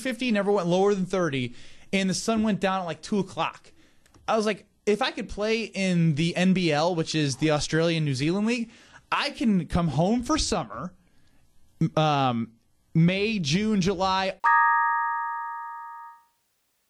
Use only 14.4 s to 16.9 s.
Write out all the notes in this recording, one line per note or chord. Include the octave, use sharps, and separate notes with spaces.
A#5 D6 D#6 G#6 A#6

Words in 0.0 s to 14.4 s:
50, never went lower than 30, and the sun went down at like two o'clock. I was like, if I could play in the NBL, which is the Australian New Zealand League, I can come home for summer, um, May, June, July,